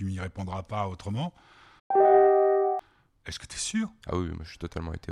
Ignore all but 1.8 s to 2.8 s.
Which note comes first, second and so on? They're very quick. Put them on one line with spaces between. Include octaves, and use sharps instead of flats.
G5 G4 D#5 F#5